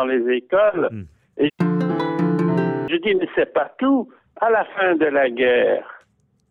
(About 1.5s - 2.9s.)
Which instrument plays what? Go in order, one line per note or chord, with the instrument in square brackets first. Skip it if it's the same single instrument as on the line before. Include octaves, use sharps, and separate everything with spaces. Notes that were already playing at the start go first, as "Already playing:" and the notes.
[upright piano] D3 [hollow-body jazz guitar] F3
[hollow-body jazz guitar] C4
[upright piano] E3
[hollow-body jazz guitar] B4
[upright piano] D3 [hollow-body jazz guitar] F3
[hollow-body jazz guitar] F3
[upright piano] C3
[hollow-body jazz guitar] G4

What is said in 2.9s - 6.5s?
je dis mais c'est pas tout. À la fin de la guerre,